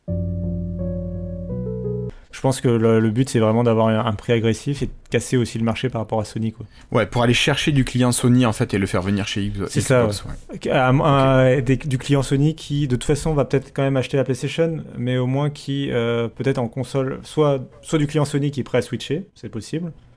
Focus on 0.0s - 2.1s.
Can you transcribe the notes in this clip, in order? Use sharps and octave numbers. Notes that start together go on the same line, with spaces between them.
G#1 F#2 F3 D5
G#1 F#2 F3
G#1 F#2 F3 C#5
G#1 F#2 F3
B1 B2 F#3 B4
A4
B1 B2 F#3 G#4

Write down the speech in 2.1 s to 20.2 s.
je pense que le, but c'est vraiment d'avoir un, prix agressif et de casser aussi le marché par rapport à Sony quoi. Ouais, pour aller chercher du client Sony en fait et le faire venir chez Xbox. C'est ça. du client Sony qui de toute façon va peut-être quand même acheter la PlayStation, mais au moins qui euh, peut-être en console, soit soit du client Sony qui est prêt à switcher, c'est possible,